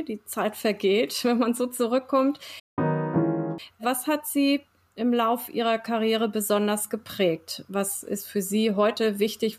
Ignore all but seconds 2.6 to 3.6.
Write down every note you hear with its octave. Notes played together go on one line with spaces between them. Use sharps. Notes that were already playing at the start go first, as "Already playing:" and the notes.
D#3 F#3 B3 D#4
D#3 E3 G#3 C#4 F4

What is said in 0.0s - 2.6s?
Die Zeit vergeht, wenn man so zurückkommt.